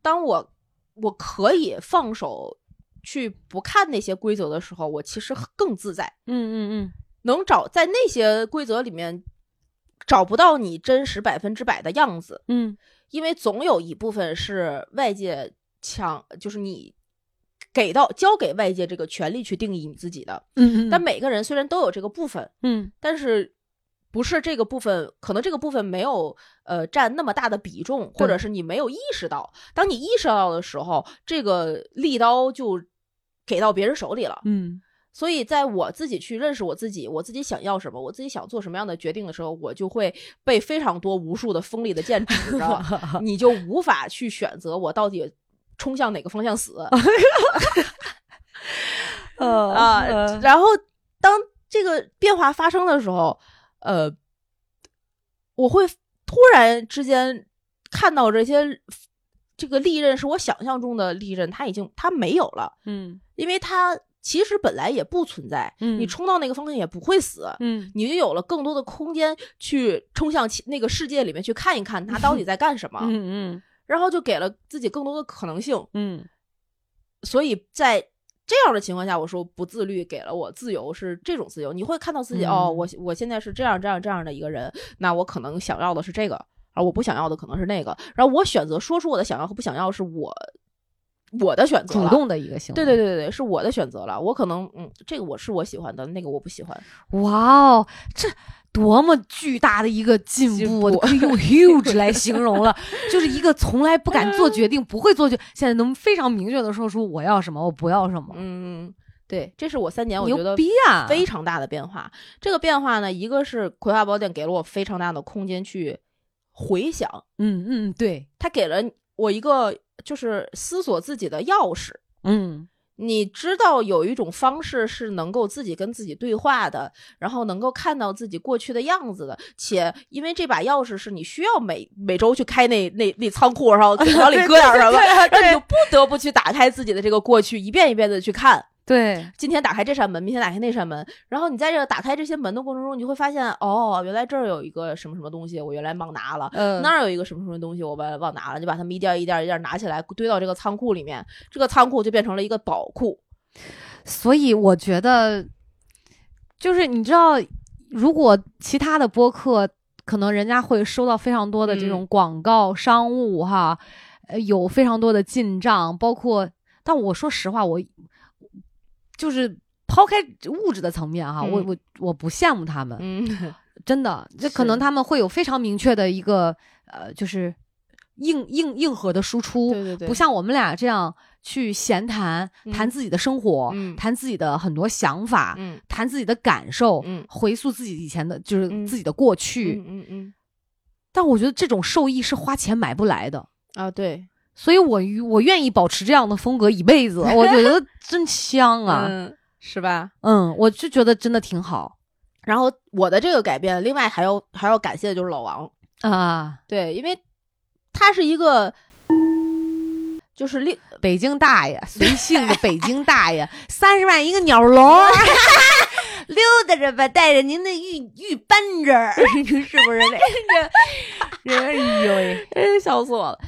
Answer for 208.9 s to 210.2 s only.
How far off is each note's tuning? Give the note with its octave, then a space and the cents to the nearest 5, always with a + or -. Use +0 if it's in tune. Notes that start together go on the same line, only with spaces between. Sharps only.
E4 -40